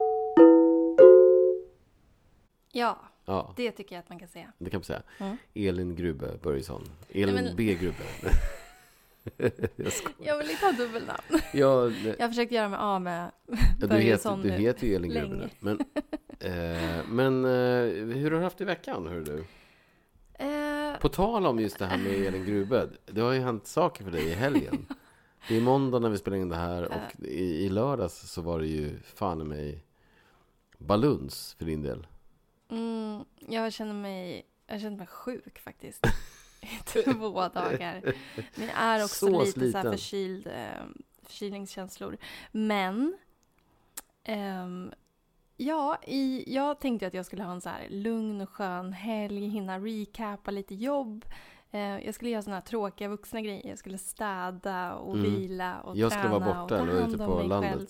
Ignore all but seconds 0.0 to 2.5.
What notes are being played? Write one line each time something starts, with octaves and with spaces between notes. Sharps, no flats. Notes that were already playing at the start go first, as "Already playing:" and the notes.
Already playing: A4 F#5
E4 B4
F#4 A4 C5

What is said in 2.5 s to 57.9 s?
Ja, Ja, det tycker jag att man kan säga. det kan man säga. Mm. Elin Grube Börjesson. Elin Nej, men- B Grube. jag skojar. Jag vill inte ha dubbelnamn. Jag har försökt göra mig av med ja, du, heter, Börjesson du heter ju Elin Grube. Men, eh, men eh, hur har du haft i veckan, hör du? Eh, På tal om just det här med Elin Grube. Det har ju hänt saker för dig i helgen. Det är måndag när vi spelar in det här och i, i lördags så var det ju fan mig baluns för din del. mm, jag känner mig, jag känner mig sjuk faktiskt. I två dagar. Men jag är också Så lite så här sliten. förkyld, eh, förkylningskänslor. Men, ehm, ja, i, jag tänkte att jag skulle ha en så här lugn och skön helg, hinna recapa lite jobb. Eh, jag skulle göra sådana här tråkiga vuxna grejer. Jag skulle städa och Mm. vila och Jag träna skulle vara och borta ta eller hand ute på landet.